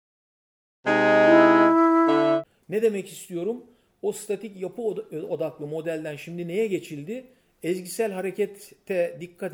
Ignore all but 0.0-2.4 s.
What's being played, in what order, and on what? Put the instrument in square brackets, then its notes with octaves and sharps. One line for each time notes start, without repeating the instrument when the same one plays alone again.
[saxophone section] C3 G#3 D#4
[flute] E4
[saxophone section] D3 E5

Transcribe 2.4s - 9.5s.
Ne demek istiyorum? O statik yapı odaklı modelden şimdi neye geçildi? Ezgisel harekete dikkat